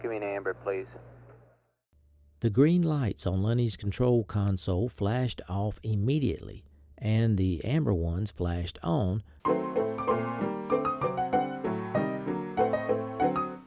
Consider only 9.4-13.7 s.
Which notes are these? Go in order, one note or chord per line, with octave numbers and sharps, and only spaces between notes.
D#3 F#3 A3 C4 C6
A2 A3 C4
D6
A#2 A3 C4 C6
D#3 G3 A#3
D3 A3 C4 D6
D#6
C3 F#3 C4 D6
F#5
D3 G3 C4 F#5
A2 F#3 A3
C3 D#3 G3 D#5
D3 F#3 A#3
A2 A3 C4 F#5
D#5
A2 A3 C4
D3 F#3 C4 F#5
D#6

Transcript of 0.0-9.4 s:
Give me an amber, please. The green lights on Lunney's control console flashed off immediately, and the amber ones flashed on